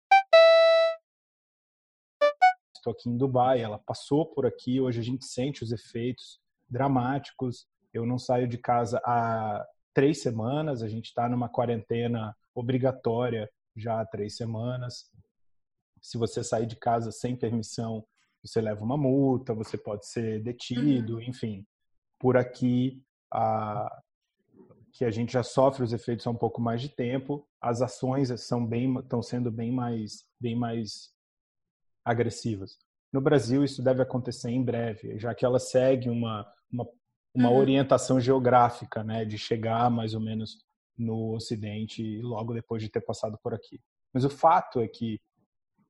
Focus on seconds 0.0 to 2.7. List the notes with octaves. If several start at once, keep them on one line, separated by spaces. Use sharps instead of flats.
G5
E5
D5
F#5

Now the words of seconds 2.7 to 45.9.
estou aqui em Dubai, ela passou por aqui, hoje a gente sente os efeitos dramáticos. Eu não saio de casa há três semanas, a gente está numa quarentena obrigatória já há três semanas. Se você sair de casa sem permissão, você leva uma multa, você pode ser detido, uhum. enfim. Por aqui, a, que a gente já sofre os efeitos há um pouco mais de tempo, as ações são bem, estão sendo bem mais, bem mais agressivas. No Brasil, isso deve acontecer em breve, já que ela segue uma, uma uma uhum. orientação geográfica, né, de chegar mais ou menos no Ocidente logo depois de ter passado por aqui. Mas o fato é que